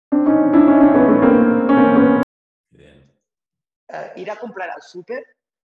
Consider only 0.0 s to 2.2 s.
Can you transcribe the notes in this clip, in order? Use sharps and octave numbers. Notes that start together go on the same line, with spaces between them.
C4 D4
C#4 D#4
D4 E4
C#4 D#4
C4 D4
B3 C#4
A3 B3
A#3 C4
C#4
A#3 C4
B3 C#4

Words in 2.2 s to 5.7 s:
Bien. Eh, ir a comprar al súper,